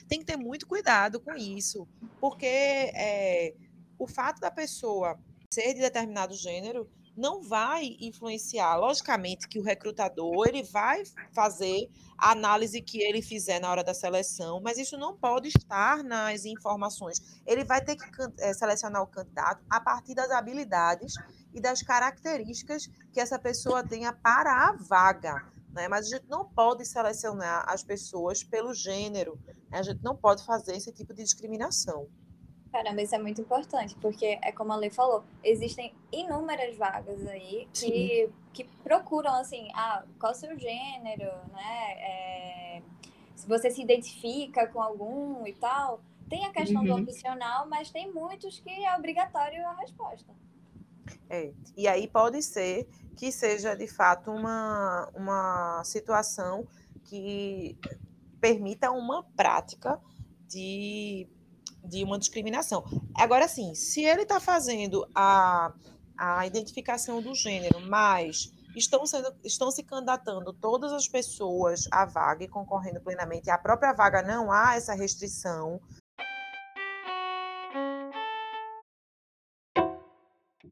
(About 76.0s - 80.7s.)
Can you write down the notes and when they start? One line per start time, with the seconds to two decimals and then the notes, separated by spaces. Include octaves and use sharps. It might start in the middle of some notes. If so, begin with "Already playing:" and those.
76.18 G5
76.75 G4
77.05 F#4
77.72 C#4
78.12 A4
79.76 E4 F#4 C5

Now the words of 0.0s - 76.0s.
Tem que ter muito cuidado com isso, porque é, o fato da pessoa ser de determinado gênero não vai influenciar. Logicamente que o recrutador ele vai fazer a análise que ele fizer na hora da seleção, mas isso não pode estar nas informações. Ele vai ter que é, selecionar o candidato a partir das habilidades e das características que essa pessoa tenha para a vaga. Né? Mas a gente não pode selecionar as pessoas pelo gênero, né? a gente não pode fazer esse tipo de discriminação. Caramba, isso é muito importante, porque é como a Lei falou, existem inúmeras vagas aí que, que procuram, assim, ah, qual é o seu gênero, né? É, se você se identifica com algum e tal. Tem a questão uhum. do opcional, mas tem muitos que é obrigatório a resposta. É, e aí pode ser que seja, de fato, uma, uma situação que permita uma prática de de uma discriminação. Agora, sim, se ele está fazendo a, a identificação do gênero, mas estão, sendo, estão se candidatando todas as pessoas à vaga e concorrendo plenamente, a própria vaga não há essa restrição